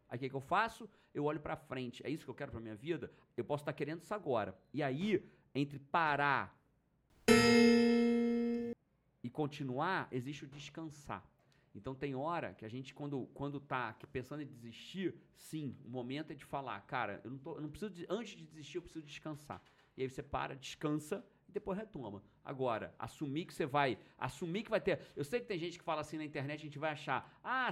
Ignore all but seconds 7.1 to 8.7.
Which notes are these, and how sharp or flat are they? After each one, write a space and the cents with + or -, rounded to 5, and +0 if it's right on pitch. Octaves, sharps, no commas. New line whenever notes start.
A#3 +20 A4 +0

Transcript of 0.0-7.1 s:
Aí o que, que eu faço? Eu olho para frente. É isso que eu quero para minha vida? Eu posso estar querendo isso agora. E aí, entre parar